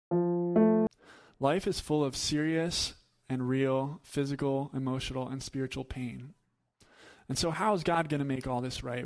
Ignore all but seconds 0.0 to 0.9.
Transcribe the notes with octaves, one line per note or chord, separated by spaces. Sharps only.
F3
A3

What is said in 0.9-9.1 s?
Life is full of serious and real physical, emotional, and spiritual pain. And so, how is God going to make all this right?